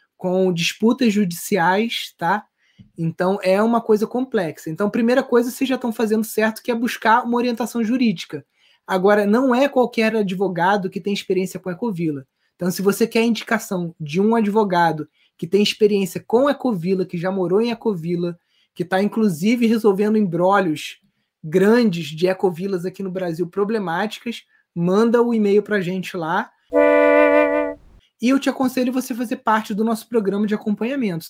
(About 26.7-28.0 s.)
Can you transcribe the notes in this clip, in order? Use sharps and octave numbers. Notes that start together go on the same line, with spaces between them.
D4 B4 E5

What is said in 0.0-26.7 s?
com disputas judiciais, tá? Então é uma coisa complexa. Então, primeira coisa, vocês já estão fazendo certo, que é buscar uma orientação jurídica. Agora, não é qualquer advogado que tem experiência com Ecovila. Então, se você quer a indicação de um advogado que tem experiência com Ecovila, que já morou em Ecovila, que está inclusive resolvendo embrólios grandes de ecovilas aqui no Brasil problemáticas, manda o e-mail para a gente lá.